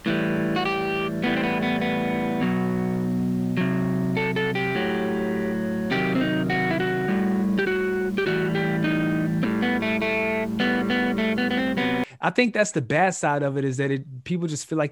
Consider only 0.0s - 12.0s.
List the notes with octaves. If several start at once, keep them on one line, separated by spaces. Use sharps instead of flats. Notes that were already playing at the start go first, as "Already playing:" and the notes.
A2 E3 G3
F#4
G4
A2 E3 G3 B3
C4
B3
B3
B3
B2 F#3
C3 F#3
A4
A4
G4
A2 F#3
C3 D#3 F#3 G4
C4
D#4
F#4
E4
F#4
A2 G3
G4
F#4
G4
A2 E3 G3 F#4
G4
D#4
A2 G3 C4
B3
A3
A3
A2 G3 B3
B3
A3
B3
B3
C4
C3 F#3 B3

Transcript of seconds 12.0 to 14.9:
I think that's the bad side of it is that it, people just feel like